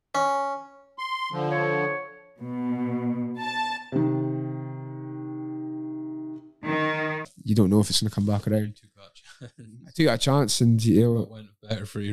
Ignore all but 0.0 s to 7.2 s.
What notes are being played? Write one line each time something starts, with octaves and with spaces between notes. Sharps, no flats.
C#4
C6
D3 F3
C#5
B2
A5
C3 D#3
D#3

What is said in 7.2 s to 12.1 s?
you don't know if it's going to come back around. Took that chance. I took that chance, and you know, What went better for you?